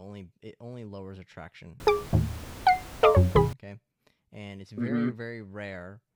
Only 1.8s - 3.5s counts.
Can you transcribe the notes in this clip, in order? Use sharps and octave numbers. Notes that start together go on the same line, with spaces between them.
G#4 D6
D#2 A2
F#5 C7
A4 D#5 F5 A#5 C6 D6
F#2 C#5
G#1 E2 C3 G#4 B5